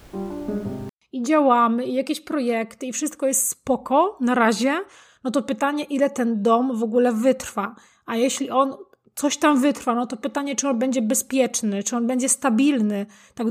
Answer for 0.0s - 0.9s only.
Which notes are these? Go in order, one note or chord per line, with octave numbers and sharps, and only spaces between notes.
G3 F4
D4
G3 G#3
C3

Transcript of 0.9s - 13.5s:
i działamy i jakieś projekty i wszystko jest spoko na razie, no to pytanie, ile ten dom w ogóle wytrwa. A jeśli on coś tam wytrwa, no to pytanie, czy on będzie bezpieczny, czy on będzie stabilny tak